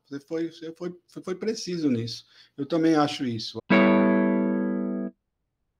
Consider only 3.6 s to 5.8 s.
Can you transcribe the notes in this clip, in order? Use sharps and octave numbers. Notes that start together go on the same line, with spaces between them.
G3 B3 E4 A4 C#5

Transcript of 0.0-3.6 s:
Você foi, você foi, foi preciso nisso. Eu também acho isso.